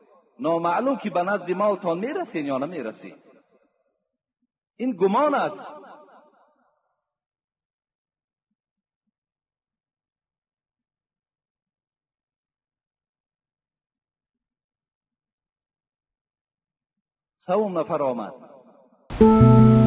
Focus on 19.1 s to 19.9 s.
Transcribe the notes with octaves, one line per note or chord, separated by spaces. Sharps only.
A3 A4
B2
A3